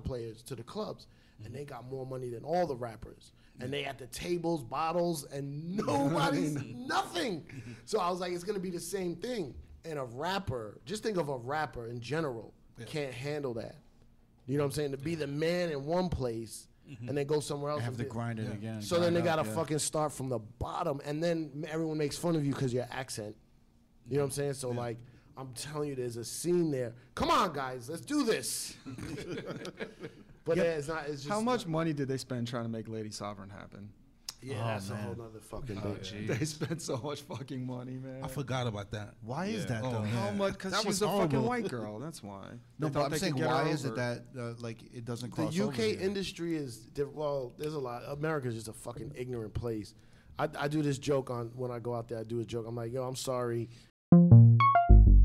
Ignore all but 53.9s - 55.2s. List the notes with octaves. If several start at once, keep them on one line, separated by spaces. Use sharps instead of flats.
F3
A#2
C#6
F5
G#1
G1